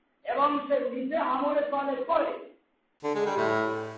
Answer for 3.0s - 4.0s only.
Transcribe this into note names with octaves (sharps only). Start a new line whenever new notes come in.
D3
G#3
G3
A2